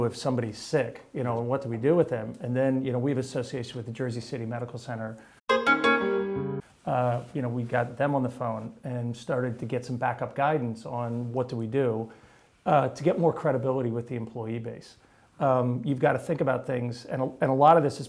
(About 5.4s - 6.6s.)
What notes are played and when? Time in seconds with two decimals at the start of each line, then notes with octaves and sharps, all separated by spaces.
5.49 A#3 G#4 C5
5.67 D#3 C#4
5.84 A#3 C#4
6.01 G3
6.18 G3
6.36 C#3